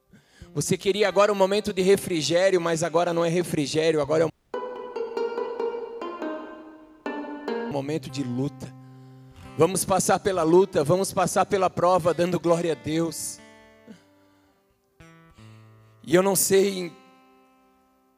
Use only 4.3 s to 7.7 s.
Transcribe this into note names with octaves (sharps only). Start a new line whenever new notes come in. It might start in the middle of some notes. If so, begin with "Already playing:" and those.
B4
B4
A#4
A#4
B4
A#4
F4
D#4
D4
A#3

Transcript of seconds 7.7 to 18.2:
momento de luta. Vamos passar pela luta, vamos passar pela prova, dando glória a Deus. E eu não sei